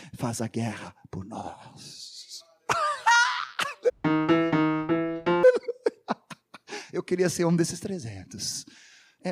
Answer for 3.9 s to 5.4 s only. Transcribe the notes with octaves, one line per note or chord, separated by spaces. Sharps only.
D#3
E3
D#3
E3
F3